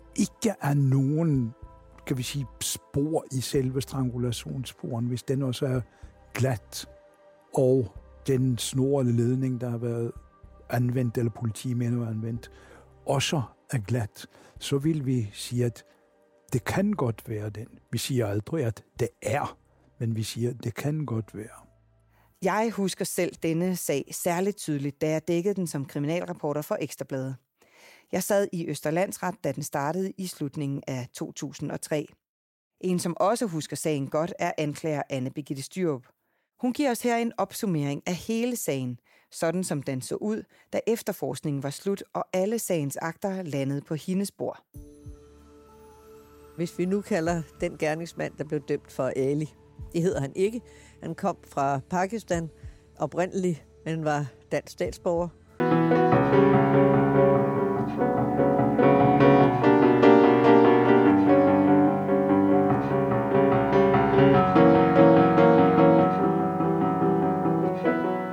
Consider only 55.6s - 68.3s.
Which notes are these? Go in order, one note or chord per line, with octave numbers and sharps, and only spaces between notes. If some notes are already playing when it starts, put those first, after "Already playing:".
Already playing: E3 B3 F#4
E3
B3 F#4
C#2
C#3 G3 C#4
C#2
C#3 G3 C#4
C#2
C#3 G3 C#4
C#2
C#3 G3 C#4
D2
C#3 F#3 B3
D2
C#3 F#3 B3
D2
C#3 F#3 B3
D2
C#3 F#3 B3
B2
A#3 D4 G4
B2
A#3 D4 G4
B2
A#3 D4 G4
B2
A#3 D4 G4
G2
D3 G3 C#4
G2
D3 G3 C#4
G2
D3 G3 C#4
G2
D3 G3 C#4
C#2
C#3 G3
C#2
C#3 G3
C#2
C#3 G3
C#2
G3
C#3
F#2
E3 A#3 C#4
F#2
E3 A#3 C#4
F#2
E3 A#3 C#4
F#2
E3 A#3 C#4
F#2
E3 G3
F#2
E3 G3
F#2
E3 G3
F#2
E3 G3
F#3
B3 E4 B4
F#3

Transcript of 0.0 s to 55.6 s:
ikke er nogen kan vi sige, spor i selve strangulationsforen, hvis den også er glat, og den snor eller ledning, der har været anvendt, eller politimænd har anvendt, også er glat, så vil vi sige, at det kan godt være den. Vi siger aldrig, at det er, men vi siger, at det kan godt være. Jeg husker selv denne sag særligt tydeligt, da jeg dækkede den som kriminalreporter for Ekstrabladet. Jeg sad i Østerlandsret, da den startede i slutningen af 2003. En, som også husker sagen godt, er anklager Anne Birgitte Styrup. Hun giver os her en opsummering af hele sagen, sådan som den så ud, da efterforskningen var slut, og alle sagens akter landede på hendes bord. Hvis vi nu kalder den gerningsmand, der blev dømt for Ali, det hedder han ikke. Han kom fra Pakistan oprindeligt, men var dansk statsborger,